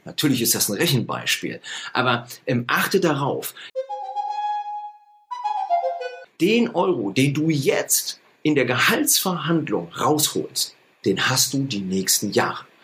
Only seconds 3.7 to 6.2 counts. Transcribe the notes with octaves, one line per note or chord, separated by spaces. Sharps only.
C5
G#5
G5
G#5
G#5
B5
G#5
G5
F5
C5
B4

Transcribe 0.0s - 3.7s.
Natürlich ist das ein Rechenbeispiel, aber ähm, achte darauf,